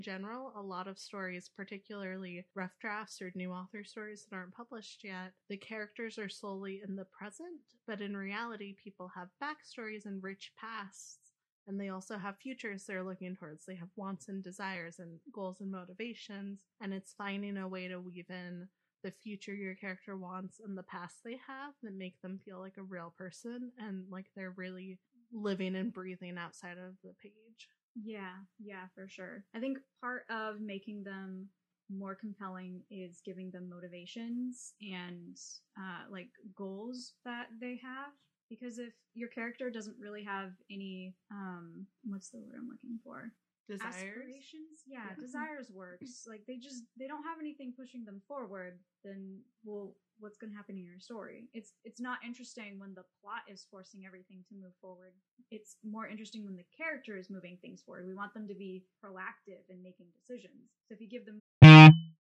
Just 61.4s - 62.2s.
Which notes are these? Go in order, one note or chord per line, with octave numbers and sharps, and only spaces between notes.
D#3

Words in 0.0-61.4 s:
general, a lot of stories, particularly rough drafts or new author stories that aren't published yet, the characters are solely in the present, but in reality, people have backstories and rich pasts, and they also have futures they're looking towards. They have wants and desires and goals and motivations, and it's finding a way to weave in the future your character wants and the past they have that make them feel like a real person and like they're really living and breathing outside of the page. Yeah, yeah, for sure. I think part of making them more compelling is giving them motivations and uh, like goals that they have. Because if your character doesn't really have any, um, what's the word I'm looking for? Desires. Aspirations? Yeah, yeah. desires works. Like they just they don't have anything pushing them forward. Then well, what's going to happen in your story. It's it's not interesting when the plot is forcing everything to move forward. It's more interesting when the character is moving things forward. We want them to be proactive in making decisions. So if you give them